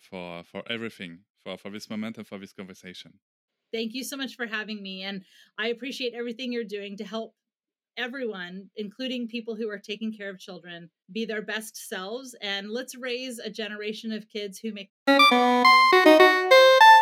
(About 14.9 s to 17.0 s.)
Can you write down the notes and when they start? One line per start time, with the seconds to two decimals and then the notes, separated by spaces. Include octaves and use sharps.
15.08 C#4
15.19 D6
15.31 B3
15.65 C6
15.93 F#4
16.06 D#4
16.20 F#4
16.51 C5
16.81 A5